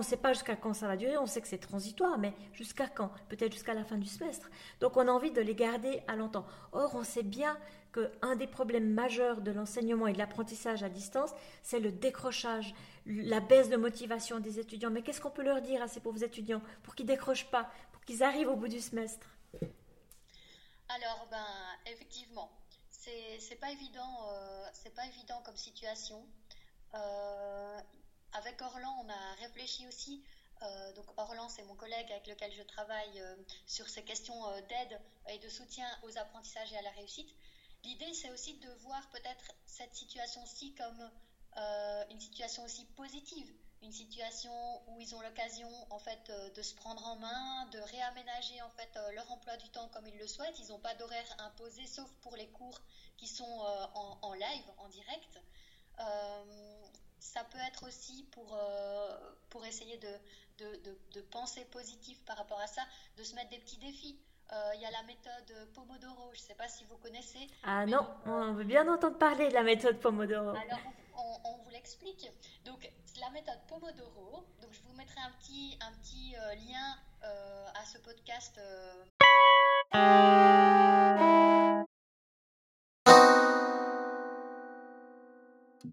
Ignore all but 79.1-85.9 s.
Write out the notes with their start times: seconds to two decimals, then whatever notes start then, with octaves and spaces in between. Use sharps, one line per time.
79.21 C#5 B5
79.94 G#3 G4
81.18 E4
83.07 B3 C4 D#4 F#4